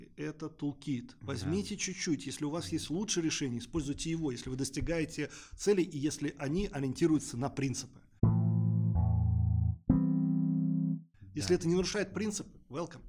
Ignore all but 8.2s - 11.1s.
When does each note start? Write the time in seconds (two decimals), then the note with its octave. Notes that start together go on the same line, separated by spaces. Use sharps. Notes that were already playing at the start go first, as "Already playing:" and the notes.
8.23 A2 E3 F3
8.94 E2 A2
9.89 E3 G3 B3 C4